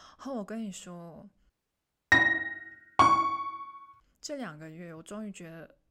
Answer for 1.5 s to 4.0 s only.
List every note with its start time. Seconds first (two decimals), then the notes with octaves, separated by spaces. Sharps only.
2.12 A#6
2.99 C#6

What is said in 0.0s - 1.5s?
然后我跟你说，